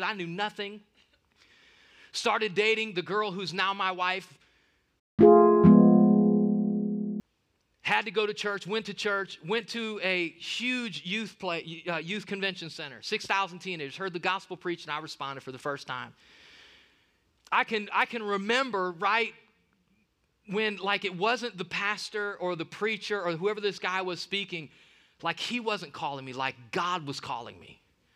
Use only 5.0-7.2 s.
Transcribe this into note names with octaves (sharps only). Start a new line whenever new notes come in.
A3 F4 G#4
F3 G#3 B3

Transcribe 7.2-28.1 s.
had to go to church, went to church, went to a huge youth play, uh, youth convention center, 6,000 teenagers, heard the gospel preached, and I responded for the first time. I can, I can remember right when, like, it wasn't the pastor or the preacher or whoever this guy was speaking, like, he wasn't calling me, like, God was calling me.